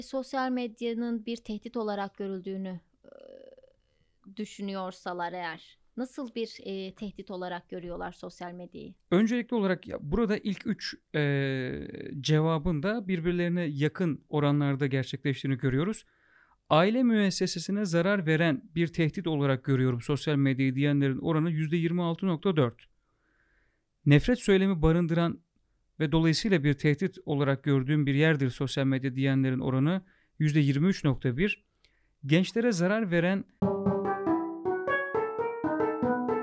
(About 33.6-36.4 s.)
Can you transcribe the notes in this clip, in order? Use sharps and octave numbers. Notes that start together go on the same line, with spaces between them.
G3
G3
G4
E4
F#4
C#5
A4
A#4
D#4
A4
B3
A4